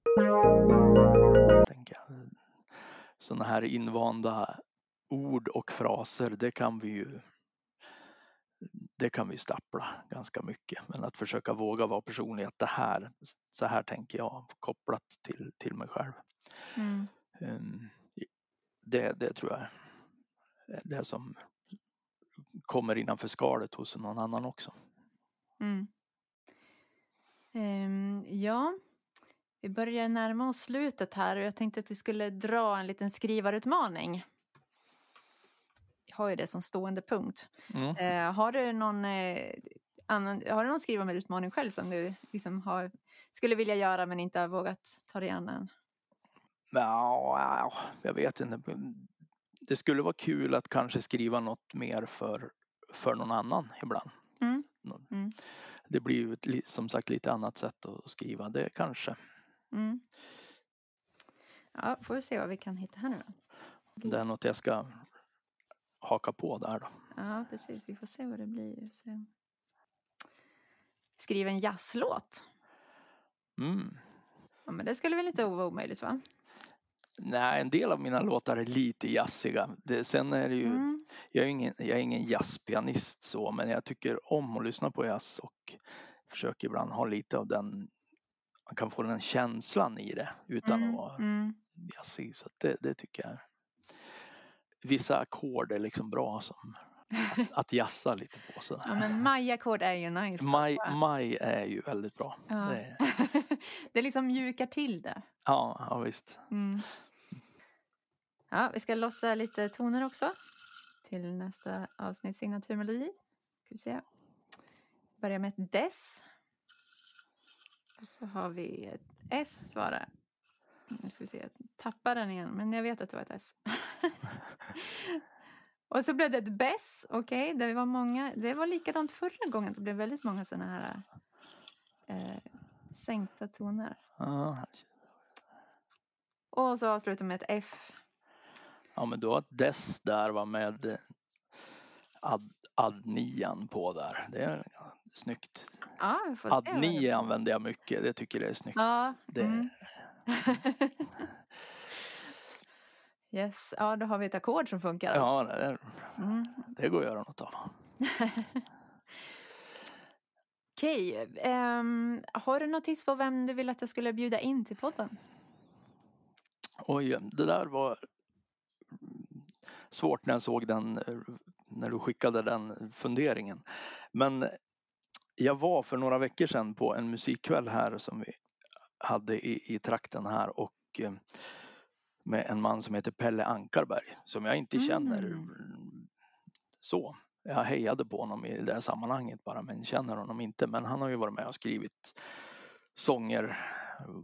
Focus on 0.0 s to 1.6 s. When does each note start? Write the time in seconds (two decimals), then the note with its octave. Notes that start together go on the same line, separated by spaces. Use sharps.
0.06 A#4
0.17 G#3 C5
0.43 A#1 A#4
0.69 A#2 G#4
0.96 A#2 C5
1.15 A#4
1.21 A#2
1.35 C5
1.48 D#4 C5